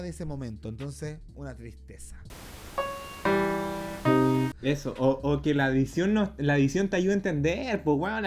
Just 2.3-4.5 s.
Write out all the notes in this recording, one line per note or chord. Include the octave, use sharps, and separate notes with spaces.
C#5
E3 G3
C3 D#4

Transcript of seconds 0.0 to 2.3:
de ese momento. Entonces, una tristeza.